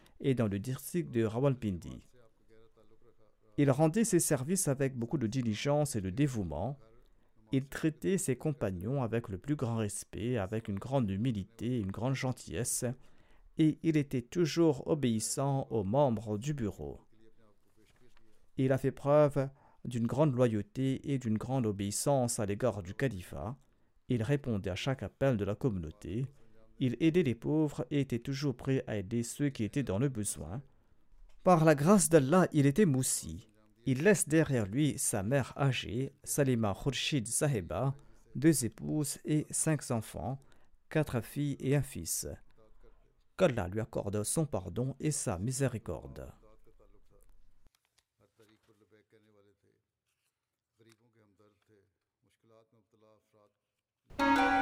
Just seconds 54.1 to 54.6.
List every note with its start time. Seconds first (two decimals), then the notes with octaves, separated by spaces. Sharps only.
54.19 C#4 D#4
54.36 G4 B4